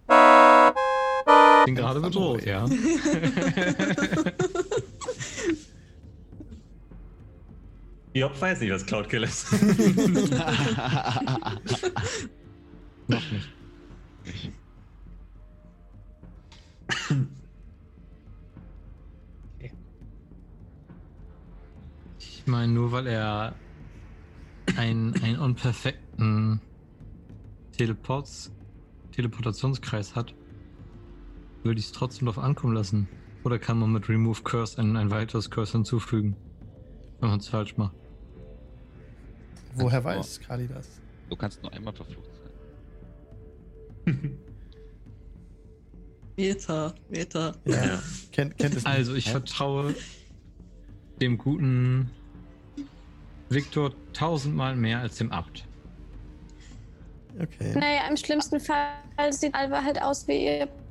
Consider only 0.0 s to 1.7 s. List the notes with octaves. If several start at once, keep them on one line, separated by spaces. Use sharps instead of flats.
B3 D#4 B4 C#5 E5 F5
C5 G#5
D4 A#4 B4 D5 D#5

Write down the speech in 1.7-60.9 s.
ihn gerade bedroht, ja. Job weiß nicht, was Cloud-Kill ist. Noch nicht. Ich meine, nur weil er einen, einen unperfekten Teleports, Teleportationskreis hat, würde ich es trotzdem darauf ankommen lassen. Oder kann man mit Remove Curse ein, ein weiteres Curse hinzufügen, wenn man es falsch macht? Woher weiß Kali das? Du kannst nur einmal verflucht sein. Meta, Meta. Ja, Ja. Kennt, kennt es nicht. Also, ich Hä? vertraue dem guten Viktor tausendmal mehr als dem Abt. Okay. Naja, im schlimmsten Fall sieht Alva halt aus wie ihr